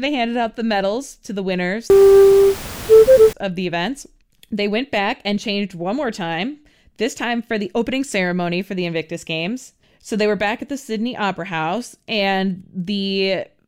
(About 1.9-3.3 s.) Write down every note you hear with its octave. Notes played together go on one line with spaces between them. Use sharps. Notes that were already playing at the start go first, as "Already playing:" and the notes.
Already playing: G4
A4
C5
A4